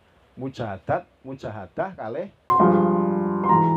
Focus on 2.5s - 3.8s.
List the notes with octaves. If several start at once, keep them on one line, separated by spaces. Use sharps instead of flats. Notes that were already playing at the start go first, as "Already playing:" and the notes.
Already playing: C6
G2 F3 G#3
C6
G#2 E3 G#3 A#5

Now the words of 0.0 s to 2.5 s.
mujahadat mujahadah kali